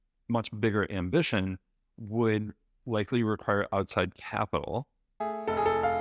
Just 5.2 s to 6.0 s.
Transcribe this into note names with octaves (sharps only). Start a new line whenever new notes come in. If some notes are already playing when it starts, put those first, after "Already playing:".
Already playing: A3 G#4
F1 A4
G#4
A4
F5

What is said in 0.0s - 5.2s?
much bigger ambition would likely require outside capital,